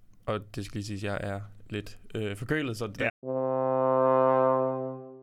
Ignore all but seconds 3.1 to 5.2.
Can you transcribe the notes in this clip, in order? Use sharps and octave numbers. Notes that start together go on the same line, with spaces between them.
C3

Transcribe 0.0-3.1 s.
og det skal lige sige, at jeg er lidt øh, forkølet, så det Ja.